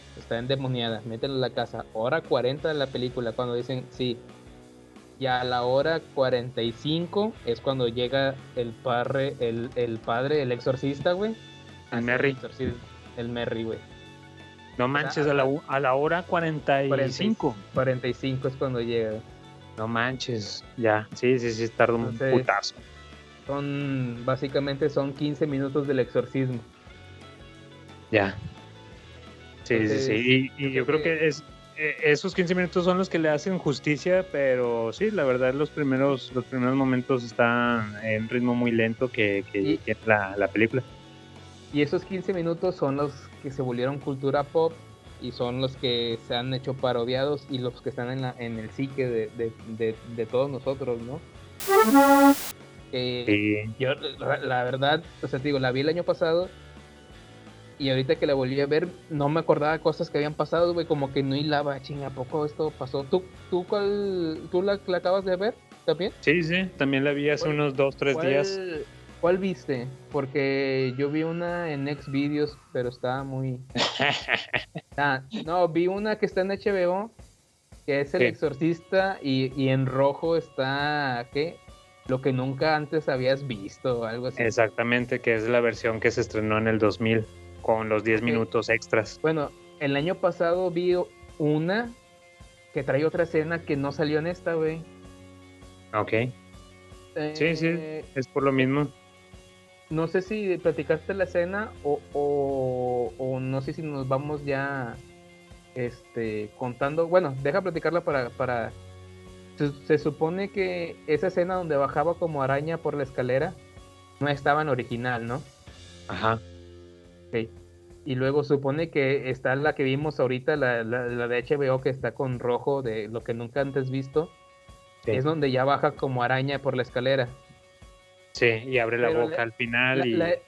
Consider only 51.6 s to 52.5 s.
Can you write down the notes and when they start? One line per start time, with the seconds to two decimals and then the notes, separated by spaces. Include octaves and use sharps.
51.69 G4
51.77 A4
51.84 A3
51.92 C#4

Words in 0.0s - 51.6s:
está endemoniada, métela a la casa. Hora 40 de la película, cuando dicen, sí. Y a la hora 45 es cuando llega el padre, el, el padre, el exorcista, güey. hacer Merry. exorcismo. El Merry, güey. No manches, a la, a la hora 45. 45 es cuando llega. No manches. Ya, sí, sí, sí, tarda un Entonces- putazo. Son, básicamente son 15 minutos del exorcismo. Ya. Sí, Entonces, sí, sí. Y, y yo creo que es eh, esos 15 minutos son los que le hacen justicia, pero sí, la verdad los primeros los primeros momentos están en ritmo muy lento que, que Y- la, la película. Y esos 15 minutos son los que se volvieron cultura pop y son los que se han hecho parodiados y los que están en, la, en el psique de, de, de- de todos nosotros, ¿no?